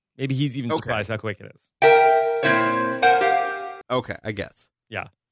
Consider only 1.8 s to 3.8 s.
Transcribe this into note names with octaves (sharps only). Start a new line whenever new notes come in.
A#4 E5 G5
A#2 D#3 C4 E4 C5 C#5
A#4 C5 F#5 G#5
G4 F5